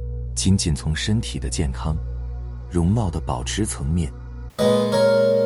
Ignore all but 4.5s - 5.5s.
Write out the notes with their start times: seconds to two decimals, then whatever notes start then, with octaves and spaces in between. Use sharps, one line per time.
4.59 A#2 G#3 B4 D#5
4.92 A#4 C#5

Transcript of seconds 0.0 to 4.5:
仅仅从身体的健康、容貌的保持层面，